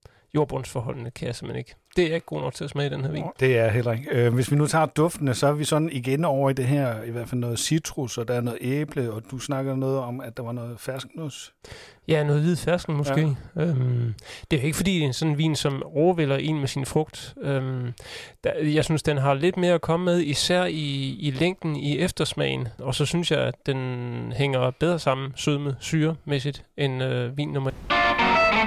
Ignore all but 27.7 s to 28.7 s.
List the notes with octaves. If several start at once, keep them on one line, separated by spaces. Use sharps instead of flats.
D4 F4
F#3 A#3
E5
G#3 A3